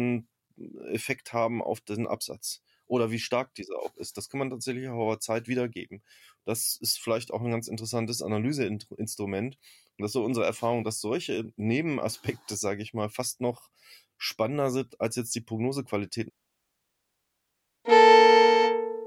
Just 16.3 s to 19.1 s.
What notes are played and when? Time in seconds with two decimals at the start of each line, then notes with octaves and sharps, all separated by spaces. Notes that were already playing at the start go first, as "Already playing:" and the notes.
17.86 A#3 A4